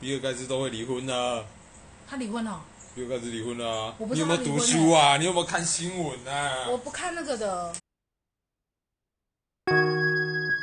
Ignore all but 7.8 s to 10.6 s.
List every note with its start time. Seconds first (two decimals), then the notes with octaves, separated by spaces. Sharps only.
9.67 D#3 F#4 G#6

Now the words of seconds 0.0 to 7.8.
比尔盖茨都会离婚啊，他离婚了，比尔盖茨离婚了啊我不你有没有读书啊？你有没有看新闻啊？我不看那个的。